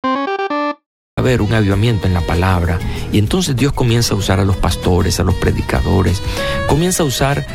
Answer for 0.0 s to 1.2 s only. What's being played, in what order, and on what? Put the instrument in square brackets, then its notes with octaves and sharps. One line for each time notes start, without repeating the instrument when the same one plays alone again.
[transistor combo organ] C4
C#4
G4
G4
D4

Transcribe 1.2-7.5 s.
a haber un avivamiento en la palabra y entonces Dios comienza a usar a los pastores, a los predicadores, comienza a usar